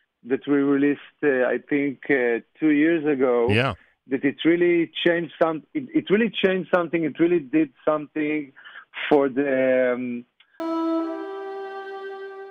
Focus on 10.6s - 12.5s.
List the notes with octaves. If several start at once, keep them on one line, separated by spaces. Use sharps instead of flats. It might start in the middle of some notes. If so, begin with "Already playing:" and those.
Already playing: E4
G4